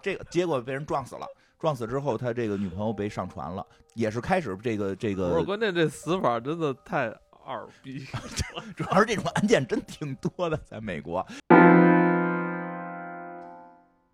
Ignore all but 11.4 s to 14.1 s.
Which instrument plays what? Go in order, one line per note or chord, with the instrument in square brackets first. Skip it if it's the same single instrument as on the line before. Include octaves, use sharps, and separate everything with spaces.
[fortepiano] F3 B3 C4 D#4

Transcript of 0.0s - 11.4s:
这个结果被人撞死了，撞死之后他这个女朋友被上船了，也是开始这个这个不是，个，关键这死法真的太二逼。主要是这种案件真挺多的，在美国，